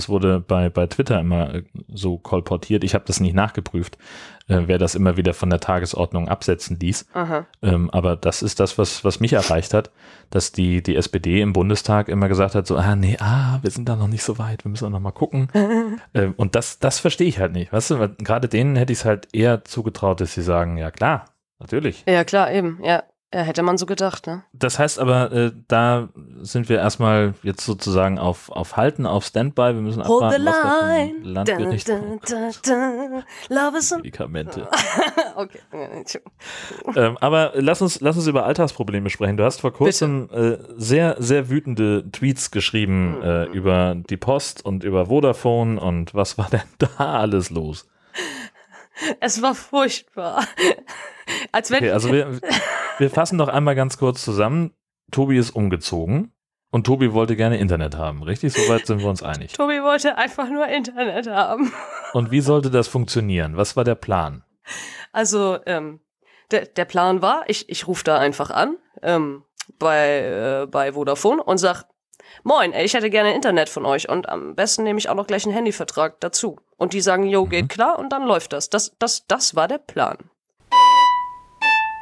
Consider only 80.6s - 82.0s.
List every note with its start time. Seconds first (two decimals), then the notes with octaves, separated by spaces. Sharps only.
80.74 B5
81.62 A5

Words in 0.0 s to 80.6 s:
Es wurde bei, bei Twitter immer äh, so kolportiert. Ich habe das nicht nachgeprüft, äh, wer das immer wieder von der Tagesordnung absetzen ließ. Ähm, aber das ist das, was, was mich erreicht hat, dass die, die SPD im Bundestag immer gesagt hat, so, ah, nee, ah, wir sind da noch nicht so weit, wir müssen noch mal gucken. ähm, und das, das verstehe ich halt nicht. Weißt du, weil gerade denen hätte ich es halt eher zugetraut, dass sie sagen, ja klar, natürlich. ja klar, eben, ja. Ja, hätte man so gedacht, ne? Das heißt aber, äh, da sind wir erstmal jetzt sozusagen auf, auf Halten, auf Standby. Wir müssen Hold abwarten, was da. Landgericht da, da, da. Love is Medikamente. Okay. ähm, aber lass uns, lass uns über Alltagsprobleme sprechen. Du hast vor kurzem äh, sehr, sehr wütende Tweets geschrieben äh, Mhm. über die Post und über Vodafone und was war denn da alles los? Es war furchtbar. Als wenn Okay, also wir, wir fassen doch einmal ganz kurz zusammen. Tobi ist umgezogen und Tobi wollte gerne Internet haben, richtig? Soweit sind wir uns einig. Tobi wollte einfach nur Internet haben. Und wie sollte das funktionieren? Was war der Plan? Also, ähm, der, der Plan war, ich, ich rufe da einfach an ähm, bei, äh, bei Vodafone und sag, Moin, ey, ich hätte gerne Internet von euch und am besten nehme ich auch noch gleich einen Handyvertrag dazu. Und die sagen, jo, geht klar und dann läuft das. Das, das, das war der Plan.